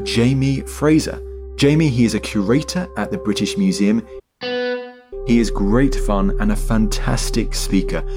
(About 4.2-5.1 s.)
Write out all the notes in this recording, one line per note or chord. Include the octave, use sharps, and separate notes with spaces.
B3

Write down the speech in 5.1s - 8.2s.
He is great fun and a fantastic speaker.